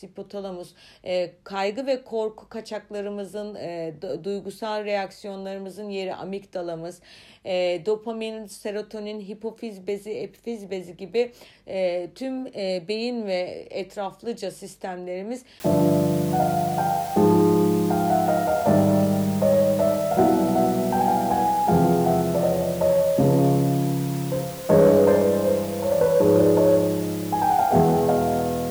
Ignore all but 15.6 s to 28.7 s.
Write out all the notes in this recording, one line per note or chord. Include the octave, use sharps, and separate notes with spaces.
G2 D3 F3 D5 E5
F#5
D#5 F5
F5 G5
G#2 F3 G#3
F5 G5
E5 F#5
D#5 F5
D#5 F5
G#2 D#3 G3 D5 E5
C#5 D#5
D5 E5
F5
C2 B2 F#3 E5 F#5
E5 F#5
G5
G#5
F5 G5
F#5 G#5
E2 C3 F3 G#3 F5 G5
E5 F#5
D5
C#5 D#5
C#5 D#5
C#2 C#3 F3
C5
G2 E3 G#3 C#5 D#5
C5 D5
C5
C#5
D5
B4 C#5
G#2 F3 G#3 B4 C#5
C5 D5
C#5 D#5
G#5
G5
F#5
F5 G5
E2 B2 G#3 E5 F#5
D#5 F5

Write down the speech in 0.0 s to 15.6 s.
hipotalamus, e, kaygı ve korku kaçaklarımızın, e, duygusal reaksiyonlarımızın yeri amigdalamız, e, dopamin, serotonin, hipofiz bezi, epifiz bezi gibi e, tüm e, beyin ve etraflıca sistemlerimiz